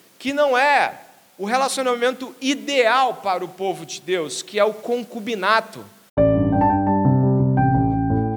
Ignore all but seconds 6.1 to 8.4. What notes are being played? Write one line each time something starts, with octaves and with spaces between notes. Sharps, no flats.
A1 D5
G2
G2 G5
A5
G2 G5
G3 A5
C3
G3
C3
A1 G5
A1
A1
A2